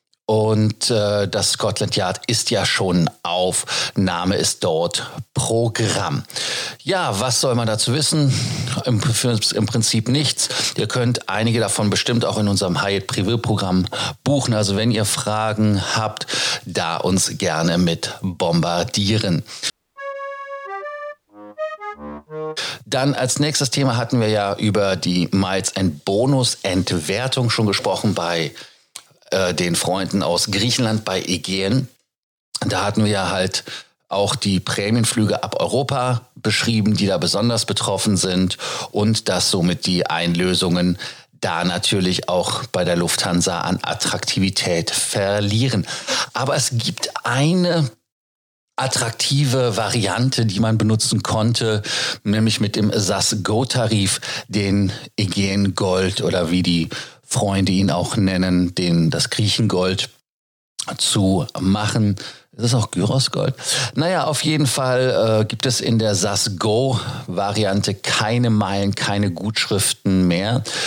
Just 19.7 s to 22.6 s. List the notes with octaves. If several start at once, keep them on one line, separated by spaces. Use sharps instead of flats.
C#5
C#5
G4
D5
G#2
D#5
G#4
D2
D#3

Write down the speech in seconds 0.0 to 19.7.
Und äh, das Scotland Yard ist ja schon auf. Name ist dort Programm. Ja, was soll man dazu wissen? Im, Im, Prinzip nichts. Ihr könnt einige davon bestimmt auch in unserem Hyatt Privé Programm buchen. Also wenn ihr Fragen habt, da uns gerne mit bombardieren.